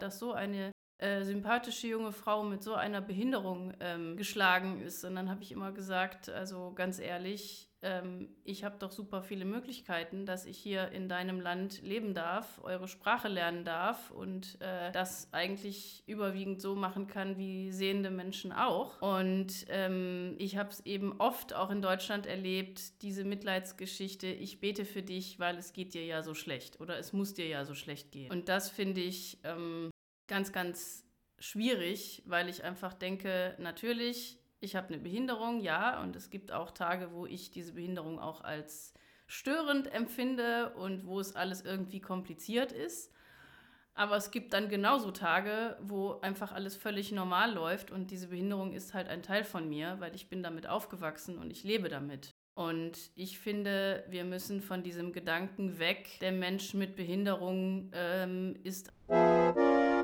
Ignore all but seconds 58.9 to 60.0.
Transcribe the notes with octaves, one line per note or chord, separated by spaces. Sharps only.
F3 B3 G#4 C5 E5
C#4 F4 A#4 D5